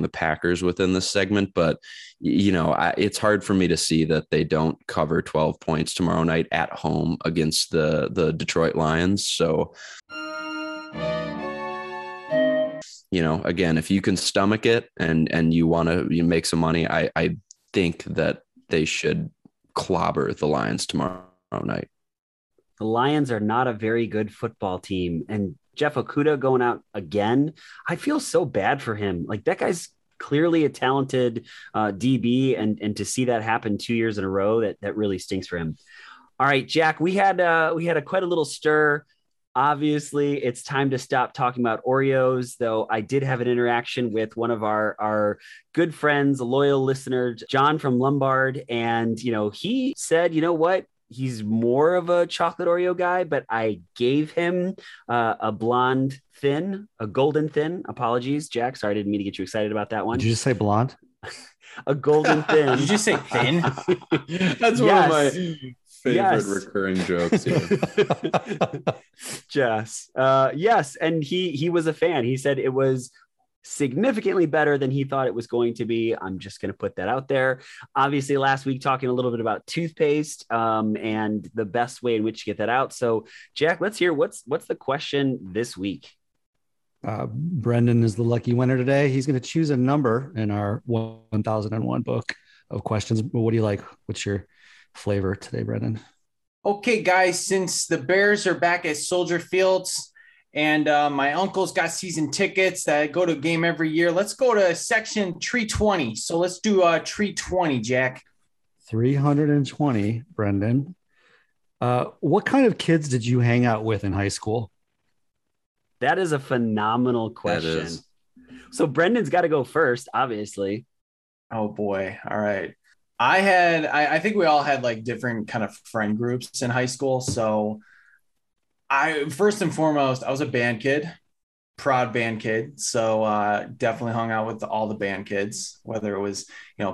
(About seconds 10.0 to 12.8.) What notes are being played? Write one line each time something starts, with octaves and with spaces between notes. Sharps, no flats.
D#4 F6
D2 E3 D4 D5 D#5
F#4 C#5 A5
D#3 C4 C#4 D#5